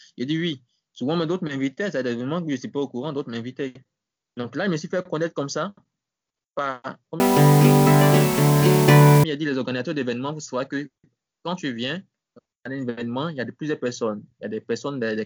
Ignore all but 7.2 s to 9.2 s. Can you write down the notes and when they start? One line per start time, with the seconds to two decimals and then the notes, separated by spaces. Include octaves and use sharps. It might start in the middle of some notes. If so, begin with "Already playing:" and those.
Already playing: G3 B3 E5
7.36 D3
7.61 G3 B3
7.86 D3 E5
8.01 D5
8.12 F#3 A3 C#5 E5
8.38 D3
8.63 F#3 A3
8.88 D3 B4 D5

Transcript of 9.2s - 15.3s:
il a dit, les organisateurs d'événements, vous savez que quand tu viens à un événement, il y a de plusieurs personnes. Il y a des personnes, des,